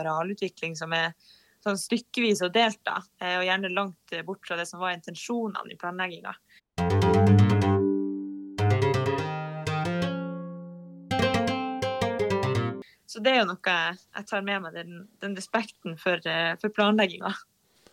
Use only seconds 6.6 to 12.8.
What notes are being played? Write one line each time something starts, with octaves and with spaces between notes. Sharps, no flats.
F2
G2
F2
G2
G#2
A#2
G#2
G2
G#2
C3
C#3
C3
C#3
D#3
D#3
F3
C#4
C4
A#3
C4
A#3
C4
C4
A#3
G#3
G3
C3
A#2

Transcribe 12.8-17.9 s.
Så det er jo noe jeg tar med meg, den, den respekten for, for planlegginga.